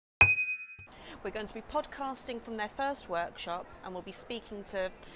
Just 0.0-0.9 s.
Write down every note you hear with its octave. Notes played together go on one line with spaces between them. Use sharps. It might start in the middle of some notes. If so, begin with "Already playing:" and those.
D#7